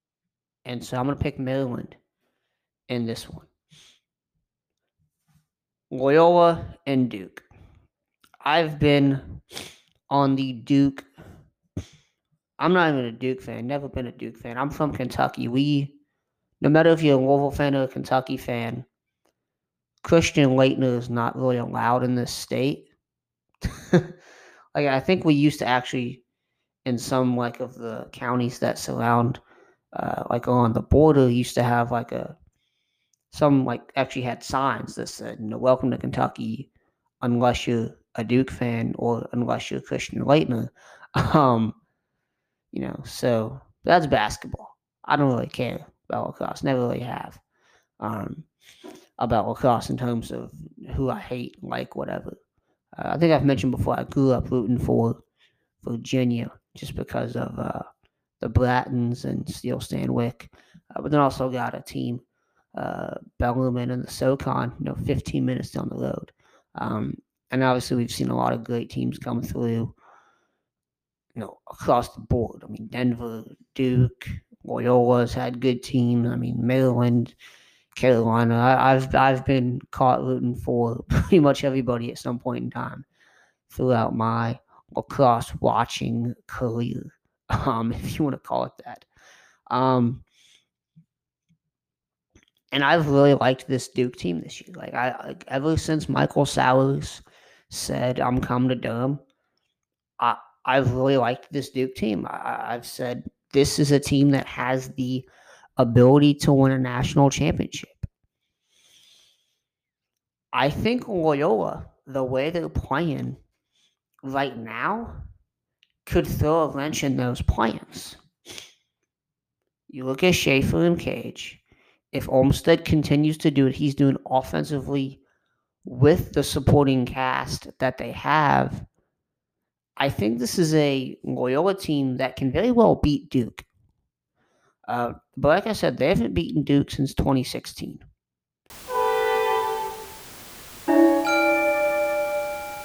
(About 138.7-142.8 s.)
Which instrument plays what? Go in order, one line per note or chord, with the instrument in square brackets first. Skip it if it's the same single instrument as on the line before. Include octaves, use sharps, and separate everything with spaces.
[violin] G4 A4 [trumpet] B4
[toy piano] D4 E4 E5 [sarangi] C#5
[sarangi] D5 [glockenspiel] G#5 F6 D7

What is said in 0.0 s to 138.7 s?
And so I'm going to pick Maryland in this one. Loyola and Duke. I've been on the Duke. I'm not even a Duke fan. Never been a Duke fan. I'm from Kentucky. We, no matter if you're a Louisville fan or a Kentucky fan, Christian Laettner is not really allowed in this state. like I think we used to actually, in some like of the counties that surround uh, like on the border used to have like a some like actually had signs that said, welcome to Kentucky unless you're a Duke fan or unless you're Christian Laettner. Um, you know, so that's basketball. I don't really care about lacrosse, never really have. Um, about lacrosse in terms of who I hate, like, whatever. Uh, I think I've mentioned before I grew up rooting for Virginia just because of uh, the Brattons and Steele Stanwick, uh, but then also got a team, uh, Bellarmine and the SoCon, you know, 15 minutes down the road. Um, and obviously, we've seen a lot of great teams come through, you know, across the board. I mean, Denver, Duke, Loyola's had good teams. I mean, Maryland, Carolina. I, have I've been caught rooting for pretty much everybody at some point in time throughout my lacrosse watching career, um, if you want to call it that. Um, and I've really liked this Duke team this year. Like I, like ever since Michael Sowers said I'm coming to Durham, I I've really liked this Duke team. I, I've said this is a team that has the ability to win a national championship. I think Loyola, the way they're playing right now, could throw a wrench in those plans. You look at Schaefer and Cage. If Olmstead continues to do what he's doing offensively with the supporting cast that they have, I think this is a Loyola team that can very well beat Duke. Uh, but like I said, they haven't beaten Duke since 2016.